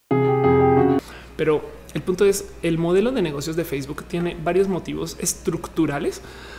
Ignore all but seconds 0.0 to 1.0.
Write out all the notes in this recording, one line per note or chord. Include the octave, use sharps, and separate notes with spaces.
C3 G#4
G4
F2 G#4
G4
C#3 F#4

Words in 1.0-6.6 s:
Pero el punto es, el modelo de negocios de Facebook tiene varios motivos estructurales